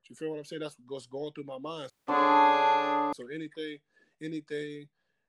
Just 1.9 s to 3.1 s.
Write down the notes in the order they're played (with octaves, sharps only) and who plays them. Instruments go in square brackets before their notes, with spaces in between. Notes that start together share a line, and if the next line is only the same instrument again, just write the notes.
[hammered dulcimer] D3 C#5 [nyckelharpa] D4 G#4